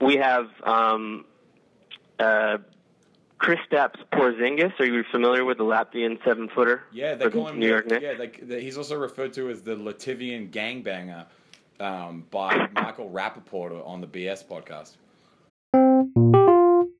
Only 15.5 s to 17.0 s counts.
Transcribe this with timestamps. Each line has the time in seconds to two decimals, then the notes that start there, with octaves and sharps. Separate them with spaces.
15.74 C4
16.16 A#2
16.34 G4
16.48 F4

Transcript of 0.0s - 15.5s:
we have um, uh, Chris Stapps Porzingis. Are you familiar with the Latvian seven footer? Yeah, they call him New York Knicks. Yeah, they, he's also referred to as the Latvian gangbanger um, by Michael Rapaport on the BS podcast.